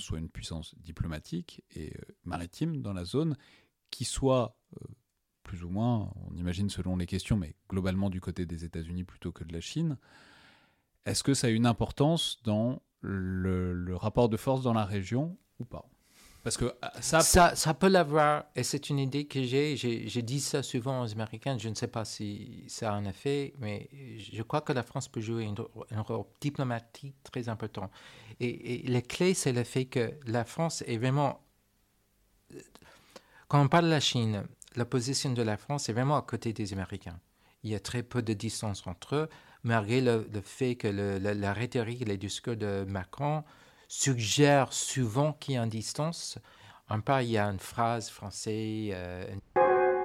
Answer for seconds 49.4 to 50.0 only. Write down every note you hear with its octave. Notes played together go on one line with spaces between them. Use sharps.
F#4 C5 G#5